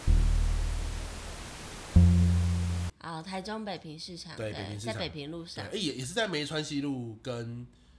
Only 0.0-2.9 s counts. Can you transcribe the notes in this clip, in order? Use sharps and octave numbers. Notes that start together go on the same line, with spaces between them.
D#1
F2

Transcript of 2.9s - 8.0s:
啊，台中北平市场。对，北平市场在北平路上。哎，也也是在梅川西路跟